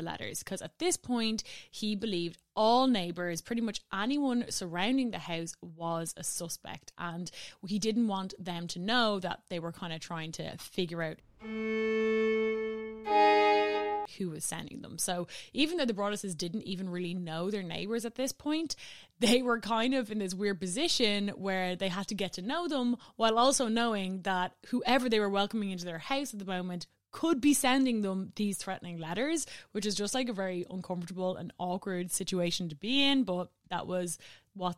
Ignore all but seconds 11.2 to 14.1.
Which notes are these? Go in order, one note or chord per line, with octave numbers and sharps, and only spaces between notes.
A3 A4
D#4 G#4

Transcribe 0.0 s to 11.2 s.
letters because at this point he believed all neighbors pretty much anyone surrounding the house was a suspect and he didn't want them to know that they were kind of trying to figure out